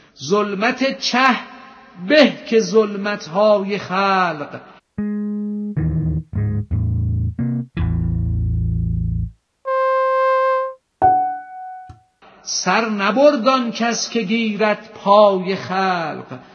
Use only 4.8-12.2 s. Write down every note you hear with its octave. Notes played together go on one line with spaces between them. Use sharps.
G#3
D1 D#2 D#3 E3
D1 G#2 G#3
E2 A2
C3 A#3
A1 E2 E3
C5
F#5